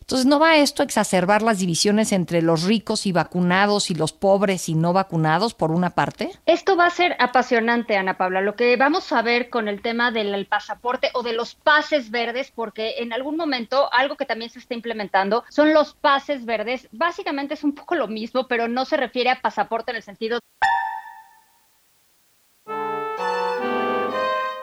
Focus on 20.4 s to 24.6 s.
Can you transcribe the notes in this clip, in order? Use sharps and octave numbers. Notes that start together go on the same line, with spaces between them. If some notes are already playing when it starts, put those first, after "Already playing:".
G5 A5 A#5 A6
D3 G#3 A4
F#3 G4 B4 A5
F2 G#2 A3 B3 G4
C5 D#5